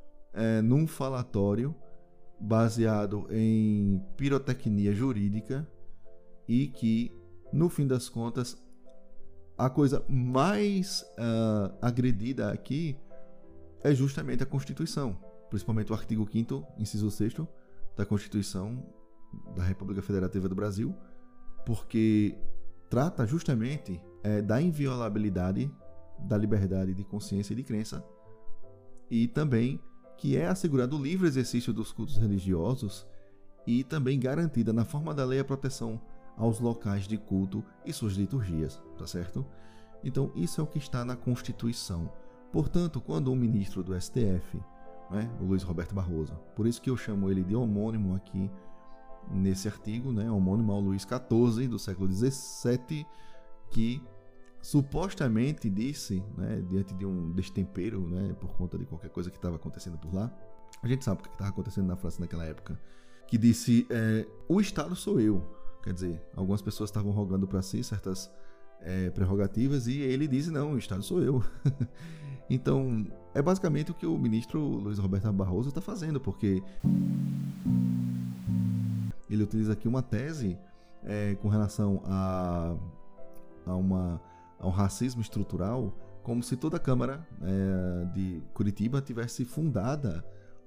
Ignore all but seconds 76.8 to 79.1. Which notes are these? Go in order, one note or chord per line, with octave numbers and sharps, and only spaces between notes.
C#3 F#3 A3 C#4
B2 F#3 B3
A2 F#3 B3